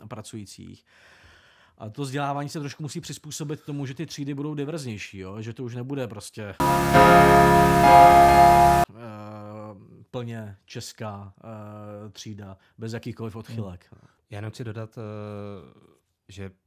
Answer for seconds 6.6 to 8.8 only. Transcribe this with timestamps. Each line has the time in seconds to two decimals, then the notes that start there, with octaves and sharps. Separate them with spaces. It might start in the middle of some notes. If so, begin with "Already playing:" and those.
Already playing: C#2 C#3 F3
6.94 C#2 C#3 F3
7.83 C#2 C#3 F3 F5 G#5
8.29 F5 G#5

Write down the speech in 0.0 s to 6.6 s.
pracujících. A to vzdělávání se trošku musí přizpůsobit tomu, že ty třídy budou diverznější, jo? že to už nebude prostě